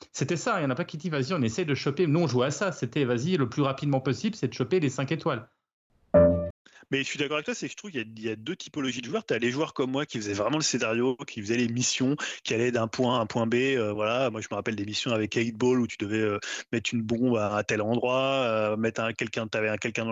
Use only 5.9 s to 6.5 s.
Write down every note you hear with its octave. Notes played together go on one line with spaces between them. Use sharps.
F2 D5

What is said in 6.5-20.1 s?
Mais je suis d'accord avec toi, c'est que je trouve qu'il y, a deux typologies de joueurs. Tu as les joueurs comme moi qui faisaient vraiment le scénario, qui faisaient les missions, qui allaient d'un point à un point B. Euh, voilà, moi je me rappelle des missions avec 8 Ball où tu devais euh, mettre une bombe à, tel endroit, euh, mettre un, quelqu'un, tu avais un quelqu'un dans